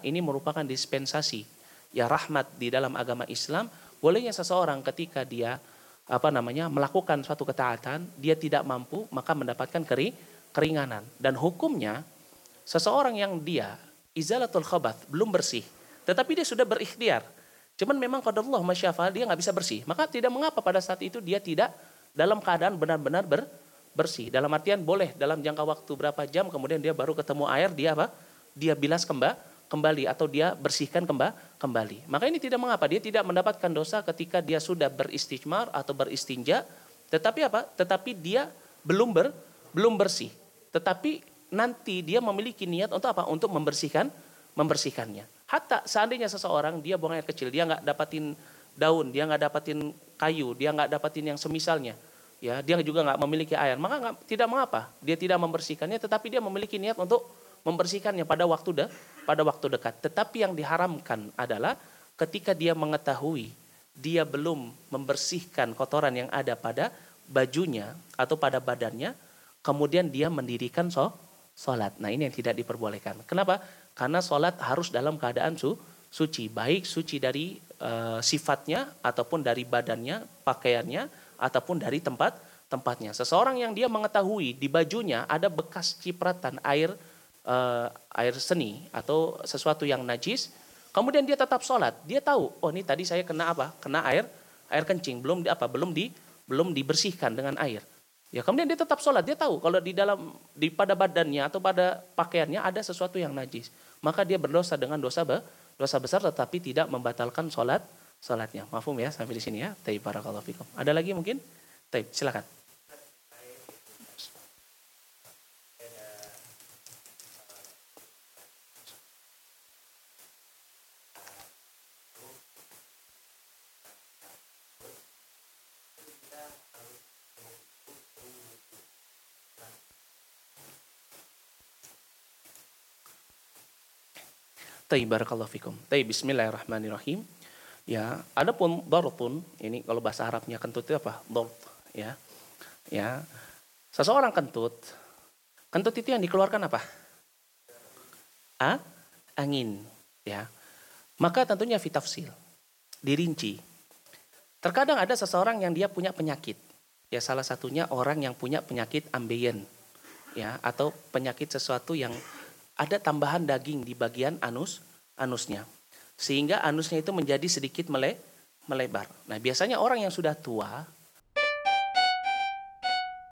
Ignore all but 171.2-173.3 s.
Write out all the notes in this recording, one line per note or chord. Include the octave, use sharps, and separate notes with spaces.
D5
G5
F#5
G5
F#5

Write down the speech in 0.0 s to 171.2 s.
Ini merupakan dispensasi ya rahmat di dalam agama Islam. Bolehnya seseorang ketika dia apa namanya melakukan suatu ketaatan, dia tidak mampu maka mendapatkan keri, keringanan dan hukumnya seseorang yang dia izalatul khabath belum bersih, tetapi dia sudah berikhtiar Cuman memang Allah masyafa dia nggak bisa bersih. Maka tidak mengapa pada saat itu dia tidak dalam keadaan benar-benar ber, bersih. Dalam artian boleh dalam jangka waktu berapa jam kemudian dia baru ketemu air dia apa? Dia bilas kembali kembali atau dia bersihkan kembali. Maka ini tidak mengapa dia tidak mendapatkan dosa ketika dia sudah beristijmar atau beristinja, tetapi apa? Tetapi dia belum ber, belum bersih. Tetapi nanti dia memiliki niat untuk apa? Untuk membersihkan membersihkannya. Hatta seandainya seseorang dia buang air kecil, dia nggak dapatin daun, dia nggak dapatin kayu, dia nggak dapatin yang semisalnya, ya dia juga nggak memiliki air, maka gak, tidak mengapa dia tidak membersihkannya, tetapi dia memiliki niat untuk membersihkannya pada waktu de, pada waktu dekat. Tetapi yang diharamkan adalah ketika dia mengetahui dia belum membersihkan kotoran yang ada pada bajunya atau pada badannya, kemudian dia mendirikan so, sholat. Nah ini yang tidak diperbolehkan. Kenapa? Karena sholat harus dalam keadaan su, suci, baik suci dari e, sifatnya ataupun dari badannya, pakaiannya ataupun dari tempat tempatnya. Seseorang yang dia mengetahui di bajunya ada bekas cipratan air uh, air seni atau sesuatu yang najis, kemudian dia tetap sholat. Dia tahu, oh ini tadi saya kena apa? Kena air air kencing, belum di apa? Belum di belum dibersihkan dengan air. Ya kemudian dia tetap sholat. Dia tahu kalau di dalam di pada badannya atau pada pakaiannya ada sesuatu yang najis, maka dia berdosa dengan dosa dosa besar, tetapi tidak membatalkan sholat salatnya. Mafhum ya sampai di sini ya. Taib barakallahu fikum. Ada lagi mungkin? Taib, silakan. Taib barakallahu fikum. Taib bismillahirrahmanirrahim. Ya, adapun dartun ini kalau bahasa Arabnya kentut itu apa? Dart, ya. Ya. Seseorang kentut, kentut itu yang dikeluarkan apa? A? Angin, ya. Maka tentunya fitafsil, dirinci. Terkadang ada seseorang yang dia punya penyakit. Ya salah satunya orang yang punya penyakit ambeien ya atau penyakit sesuatu yang ada tambahan daging di bagian anus anusnya sehingga anusnya itu menjadi sedikit mele melebar. Nah, biasanya orang yang sudah tua,